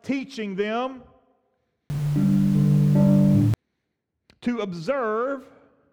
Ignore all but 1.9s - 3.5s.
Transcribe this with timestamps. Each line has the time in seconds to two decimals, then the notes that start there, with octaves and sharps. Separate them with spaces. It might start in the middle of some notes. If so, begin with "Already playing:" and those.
Already playing: D3
2.16 G3 D4
2.55 D3
2.95 G3 D4
3.34 A2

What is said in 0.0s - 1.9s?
Teaching them